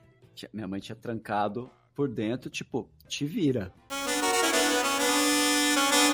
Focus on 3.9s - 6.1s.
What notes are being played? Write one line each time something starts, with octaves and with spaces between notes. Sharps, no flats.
C#4
B3 D4
F#4 A#4
F#4 A#4
C#4 E4
B3 D4
B3
C#4
B3 D4
C#4
B3 D4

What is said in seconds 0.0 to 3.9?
tinha- minha mãe tinha trancado por dentro, tipo, te vira,